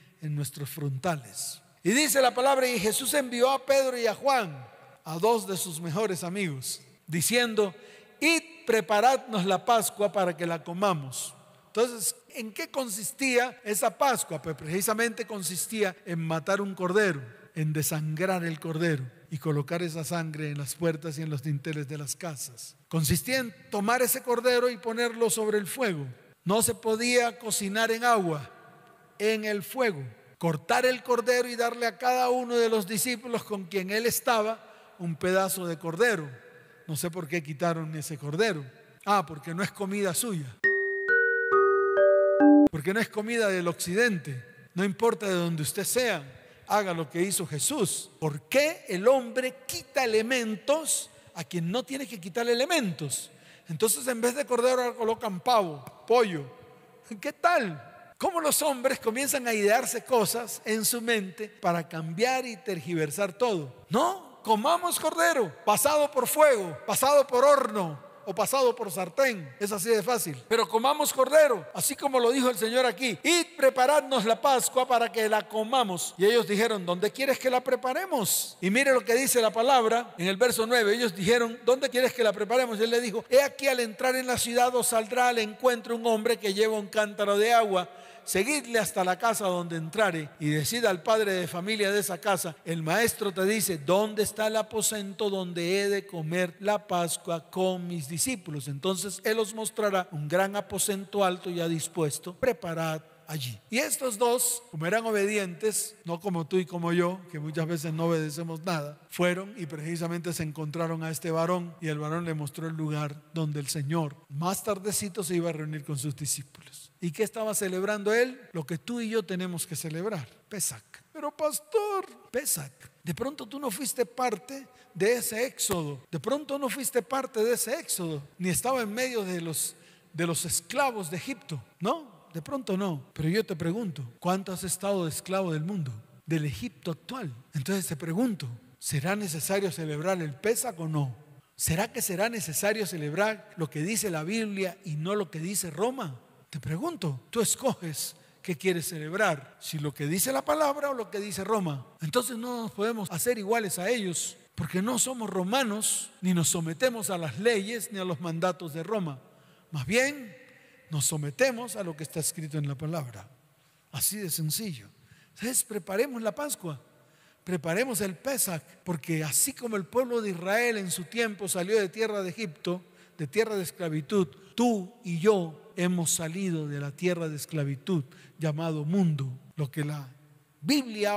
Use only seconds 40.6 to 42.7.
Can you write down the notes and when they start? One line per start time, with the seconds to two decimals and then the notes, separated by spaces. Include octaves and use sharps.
40.64 G4 A#6
41.08 A#4 F#6
41.52 G4 D#6
41.97 D5
42.40 D4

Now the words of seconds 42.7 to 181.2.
porque no es comida del occidente. No importa de donde usted sea, haga lo que hizo Jesús. ¿Por qué el hombre quita elementos a quien no tiene que quitar elementos? Entonces en vez de cordero colocan pavo, pollo. ¿Qué tal? ¿Cómo los hombres comienzan a idearse cosas en su mente para cambiar y tergiversar todo? No, comamos cordero, pasado por fuego, pasado por horno, o pasado por sartén. Es así de fácil. Pero comamos cordero, así como lo dijo el Señor aquí. Y preparadnos la Pascua para que la comamos. Y ellos dijeron, ¿dónde quieres que la preparemos? Y mire lo que dice la palabra en el verso 9. Ellos dijeron, ¿dónde quieres que la preparemos? Y él le dijo, he aquí al entrar en la ciudad os saldrá al encuentro un hombre que lleva un cántaro de agua seguidle hasta la casa donde entrare y decida al padre de familia de esa casa, el maestro te dice, ¿dónde está el aposento donde he de comer la Pascua con mis discípulos? Entonces él os mostrará un gran aposento alto ya dispuesto, preparad allí. Y estos dos, como eran obedientes, no como tú y como yo, que muchas veces no obedecemos nada, fueron y precisamente se encontraron a este varón y el varón le mostró el lugar donde el Señor más tardecito se iba a reunir con sus discípulos. ¿Y qué estaba celebrando él? Lo que tú y yo tenemos que celebrar, Pesach. Pero pastor, Pesach, de pronto tú no fuiste parte de ese éxodo, de pronto no fuiste parte de ese éxodo, ni estaba en medio de los, de los esclavos de Egipto, ¿no? De pronto no. Pero yo te pregunto, ¿cuánto has estado de esclavo del mundo? Del Egipto actual. Entonces te pregunto, ¿será necesario celebrar el Pesach o no? ¿Será que será necesario celebrar lo que dice la Biblia y no lo que dice Roma? Te pregunto, tú escoges qué quieres celebrar, si lo que dice la palabra o lo que dice Roma. Entonces no nos podemos hacer iguales a ellos, porque no somos romanos, ni nos sometemos a las leyes ni a los mandatos de Roma. Más bien, nos sometemos a lo que está escrito en la palabra. Así de sencillo. Entonces, preparemos la Pascua. Preparemos el Pesach, porque así como el pueblo de Israel en su tiempo salió de tierra de Egipto, de tierra de esclavitud, tú y yo hemos salido de la tierra de esclavitud llamado mundo. Lo que la Biblia